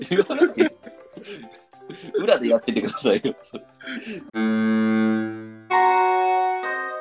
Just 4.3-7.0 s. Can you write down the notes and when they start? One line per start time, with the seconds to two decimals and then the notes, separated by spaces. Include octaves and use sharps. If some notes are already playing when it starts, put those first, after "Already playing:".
4.35 A2
5.71 F#4 C#5 A#5 C6
6.63 C5 D#5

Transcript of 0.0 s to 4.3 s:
言わなくていい。裏でやっててくださいよ。